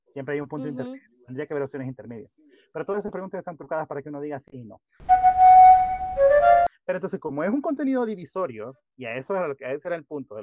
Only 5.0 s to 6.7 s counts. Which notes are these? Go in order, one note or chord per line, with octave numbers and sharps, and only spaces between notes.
F#5
F#5
F#5
C#5
D5
F5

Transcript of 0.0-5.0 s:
Siempre hay un punto intermedio, tendría que haber opciones intermedias. Pero todas esas preguntas están trucadas para que uno diga sí y no.